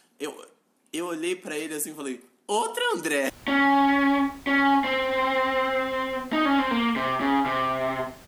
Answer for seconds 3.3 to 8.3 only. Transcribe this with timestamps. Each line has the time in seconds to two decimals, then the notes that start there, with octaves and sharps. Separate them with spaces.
3.48 C#4
4.47 C#4
4.84 C4
6.33 D#4
6.45 C#4
6.59 C4
6.71 A#3
6.96 C3
7.21 C#3
7.46 C3